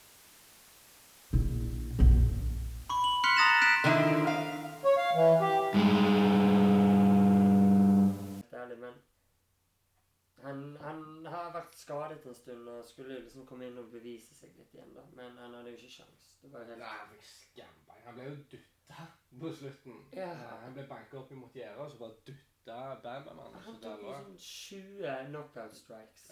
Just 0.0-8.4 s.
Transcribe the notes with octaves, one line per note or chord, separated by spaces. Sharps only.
A#1 E4
A#1 F#2
B5 C#6
F#7
C6 F6 F#6 B6 C#7 F7
A#5 D#6 A6 A#6 E7
F#6 B6 D7 E7
D3 D#3 F3 E4
F5
C#5
F5
E3
G4
G2 G#3